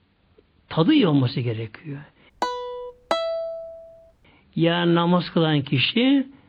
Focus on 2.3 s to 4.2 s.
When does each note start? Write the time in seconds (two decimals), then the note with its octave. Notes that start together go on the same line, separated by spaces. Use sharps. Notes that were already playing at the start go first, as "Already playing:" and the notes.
2.42 B4
3.11 E5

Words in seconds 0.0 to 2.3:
tadı iyi olması gerekiyor.